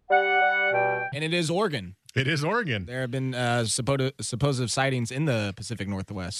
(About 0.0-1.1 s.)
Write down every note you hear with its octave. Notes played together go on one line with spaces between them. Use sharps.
G3 F#5
G3
B2 G5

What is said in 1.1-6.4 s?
And it is Oregon. It is Oregon. There have been uh, supposed supposed sightings in the Pacific Northwest.